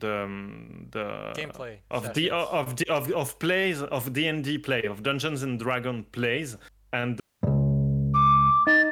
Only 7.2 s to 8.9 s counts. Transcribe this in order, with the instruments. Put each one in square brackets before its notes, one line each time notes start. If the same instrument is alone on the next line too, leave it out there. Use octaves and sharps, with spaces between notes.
[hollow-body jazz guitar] C#2 G2
[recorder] D6
[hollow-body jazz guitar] D#4 [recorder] A6